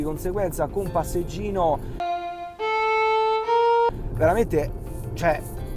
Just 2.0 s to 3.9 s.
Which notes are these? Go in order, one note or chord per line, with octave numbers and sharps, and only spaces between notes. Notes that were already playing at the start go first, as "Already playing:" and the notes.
Already playing: F4
A4
A#4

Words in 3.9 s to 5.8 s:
veramente cioè,